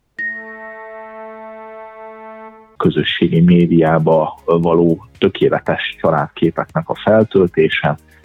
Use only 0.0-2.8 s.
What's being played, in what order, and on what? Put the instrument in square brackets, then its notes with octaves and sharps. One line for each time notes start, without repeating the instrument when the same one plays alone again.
[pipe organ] A3 [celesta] A#6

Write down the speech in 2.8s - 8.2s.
közösségi médiába való tökéletes családképeknek a feltöltése,